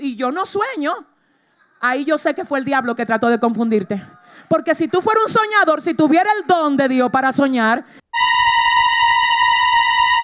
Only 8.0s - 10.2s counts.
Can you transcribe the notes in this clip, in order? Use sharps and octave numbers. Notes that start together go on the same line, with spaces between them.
A#5 B5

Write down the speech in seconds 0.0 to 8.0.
Y yo no sueño. Ahí yo sé que fue el diablo que trató de confundirte. Porque si tú fueras un soñador, si tuviera el don de Dios para soñar,